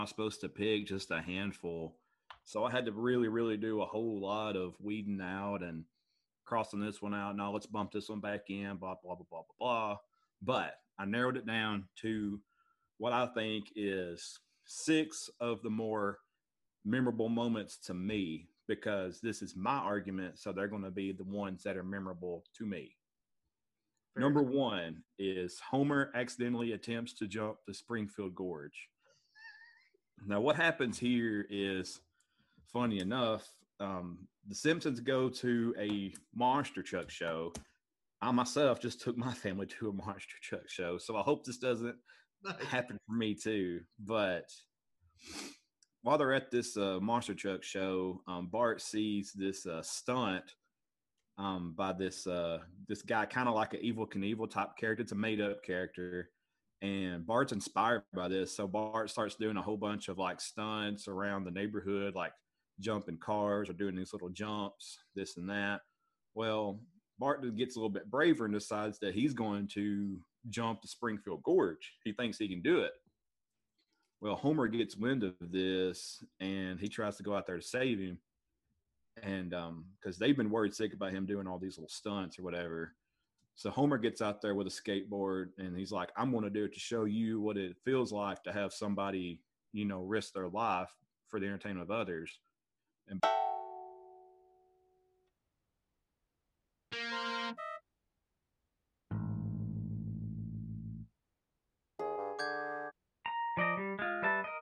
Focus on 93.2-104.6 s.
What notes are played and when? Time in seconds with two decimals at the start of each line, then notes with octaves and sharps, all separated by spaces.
93.23 F#4 A4 E5 F#5 G5
96.93 A#3
97.12 A#4 C5
97.58 D#5 E5
99.11 A1 G#2
101.99 D#2 G#4
102.17 G2
102.39 D3 D6 G6 G#6
103.26 A#5
103.57 F3 D5 D#5 A#5
103.77 G3
103.99 G#3 F4
104.22 G3 B4 E5 A5
104.44 A#4 D#5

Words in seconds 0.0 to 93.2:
supposed to pick just a handful? So I had to really, really do a whole lot of weeding out and crossing this one out. Now let's bump this one back in, blah, blah, blah, blah, blah, blah. But I narrowed it down to what I think is six of the more memorable moments to me because this is my argument. So they're going to be the ones that are memorable to me. Number one is Homer accidentally attempts to jump the Springfield Gorge. Now, what happens here is funny enough. Um, the Simpsons go to a monster truck show. I myself just took my family to a monster truck show, so I hope this doesn't happen for me too. But while they're at this uh, monster truck show, um, Bart sees this uh, stunt um, by this uh, this guy, kind of like an Evel Knievel type character. It's a made up character, and Bart's inspired by this. So Bart starts doing a whole bunch of like stunts around the neighborhood, like jumping cars or doing these little jumps, this and that. Well, Bart gets a little bit braver and decides that he's going to jump the Springfield Gorge. He thinks he can do it. Well, Homer gets wind of this and he tries to go out there to save him. And um because they've been worried sick about him doing all these little stunts or whatever. So homer gets out there with a skateboard and he's like i'm going to do it to show you what it feels like to have somebody you know risk their life for the entertainment of others. And